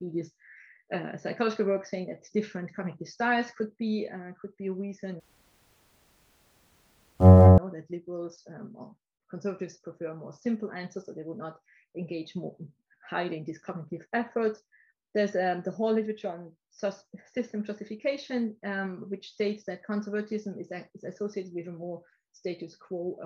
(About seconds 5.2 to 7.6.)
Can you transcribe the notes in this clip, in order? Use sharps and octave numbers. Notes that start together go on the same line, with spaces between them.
F#2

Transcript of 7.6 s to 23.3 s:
or that liberals um, or conservatives prefer more simple answers, so they would not engage more highly in this cognitive effort. There's um, the whole literature on system justification, um, which states that conservatism is, is, associated with a more status quo